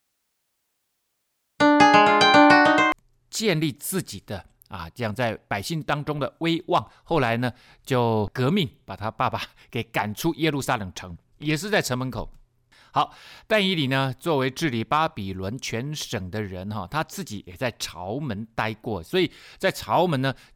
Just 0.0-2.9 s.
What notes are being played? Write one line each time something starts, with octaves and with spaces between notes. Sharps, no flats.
D4
G#4
G#3
F4
G5
D4
F#4
D#4
C5